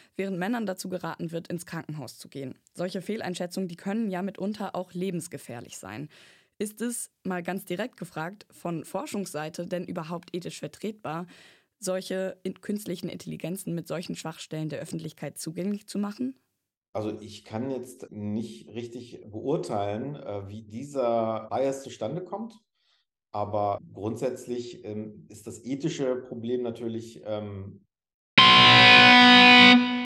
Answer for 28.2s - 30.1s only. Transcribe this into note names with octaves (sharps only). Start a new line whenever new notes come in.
B3 C6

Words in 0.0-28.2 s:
während Männern dazu geraten wird, ins Krankenhaus zu gehen. Solche Fehleinschätzungen, die können ja mitunter auch lebensgefährlich sein. Ist es, mal ganz direkt gefragt, von Forschungsseite denn überhaupt ethisch vertretbar, solche künstlichen Intelligenzen mit solchen Schwachstellen der Öffentlichkeit zugänglich zu machen? Also ich kann jetzt nicht richtig beurteilen, äh, wie dieser Bias zustande kommt. Aber grundsätzlich ähm, ist das ethische Problem natürlich ähm,